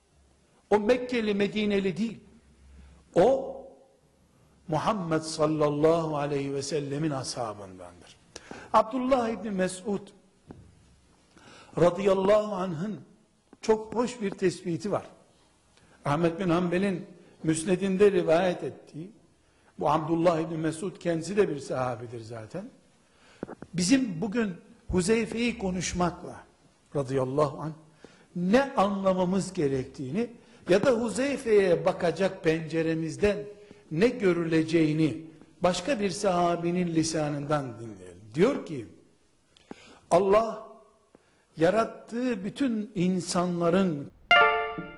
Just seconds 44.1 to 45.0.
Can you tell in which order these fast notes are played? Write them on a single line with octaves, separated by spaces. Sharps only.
F5 D5 A4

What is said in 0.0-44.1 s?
O Mekkeli Medineli değil. O Muhammed sallallahu aleyhi ve sellemin ashabındandır. Abdullah İbni Mesud radıyallahu anh'ın çok hoş bir tespiti var. Ahmet bin Hanbel'in müsnedinde rivayet ettiği, bu Abdullah İbni Mesud kendisi de bir sahabidir zaten. Bizim bugün Huzeyfe'yi konuşmakla radıyallahu anh ne anlamamız gerektiğini ya da Huzeyfe'ye bakacak penceremizden ne görüleceğini başka bir sahabinin lisanından dinleyelim. Diyor ki Allah yarattığı bütün insanların